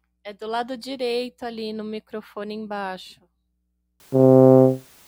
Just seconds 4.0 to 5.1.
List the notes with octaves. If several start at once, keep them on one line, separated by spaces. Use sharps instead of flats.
C3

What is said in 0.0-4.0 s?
é do lado direito ali no microfone embaixo.